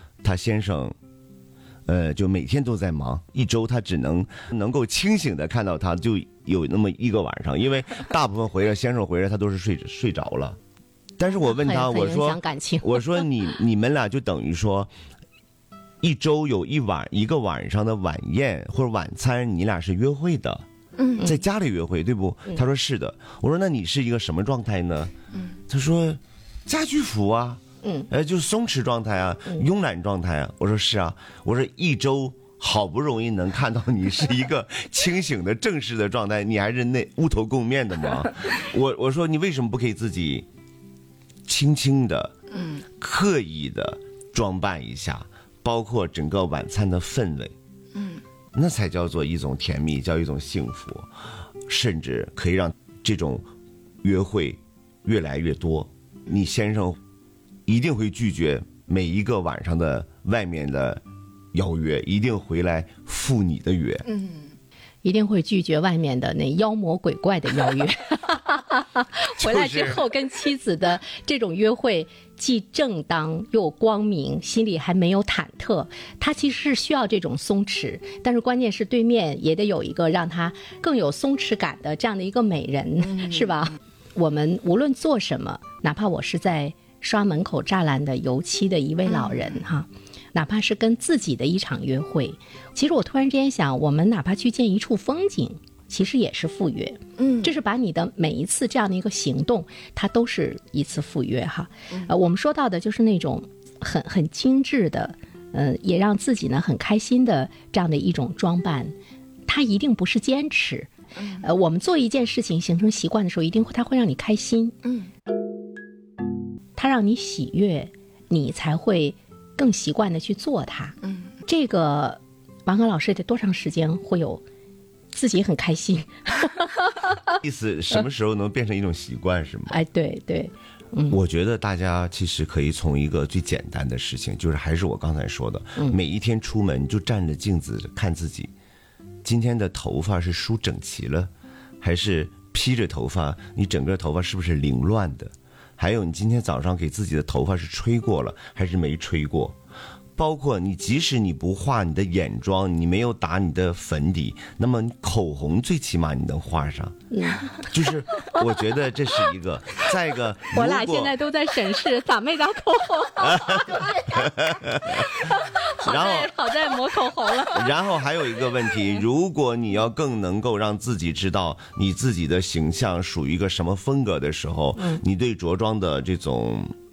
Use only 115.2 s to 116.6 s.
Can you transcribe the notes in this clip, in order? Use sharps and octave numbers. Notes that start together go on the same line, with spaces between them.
G#3 F4 F#4 G#4 A#4 E5
G#6
G2 C3 G#3 B3 F4